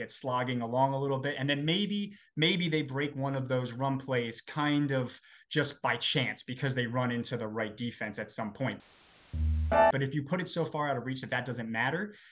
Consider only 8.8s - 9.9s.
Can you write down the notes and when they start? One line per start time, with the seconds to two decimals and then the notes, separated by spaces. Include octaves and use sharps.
9.34 D#2
9.72 E2 D5 E5 A5